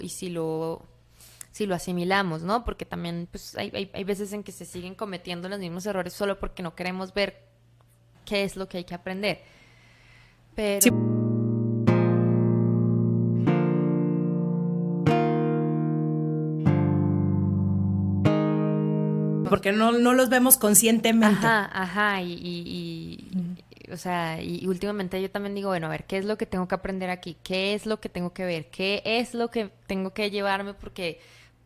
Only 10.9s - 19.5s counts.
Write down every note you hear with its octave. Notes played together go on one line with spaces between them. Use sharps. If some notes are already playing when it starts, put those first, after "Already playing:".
Already playing: A#2 G#3 D#4 G4
A#2 F3 G#3
D3 F3 A#3 D4
D#3 A#3 F4
G2 D3 F3
D#3 G#3 D#4